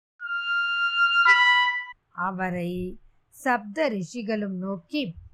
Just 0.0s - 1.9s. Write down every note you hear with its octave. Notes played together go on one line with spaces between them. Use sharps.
F6
B5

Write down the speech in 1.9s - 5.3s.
அவரை சப்த ரிஷிகளும் நோக்கி